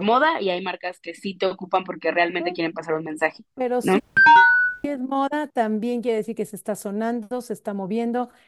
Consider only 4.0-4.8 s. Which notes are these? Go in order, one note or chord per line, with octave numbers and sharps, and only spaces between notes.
G6
A#5
F#6